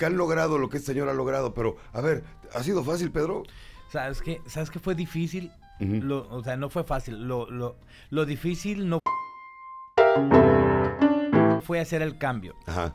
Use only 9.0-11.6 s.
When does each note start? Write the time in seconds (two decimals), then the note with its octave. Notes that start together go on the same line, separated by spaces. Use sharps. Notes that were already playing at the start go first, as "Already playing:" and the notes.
9.06 C6
9.97 G4 A#4 E5 F5
10.16 C#3
10.31 E2 G2 C3 G3 A4 E5
10.99 C#4 D4
11.33 A2 E3 E4 G4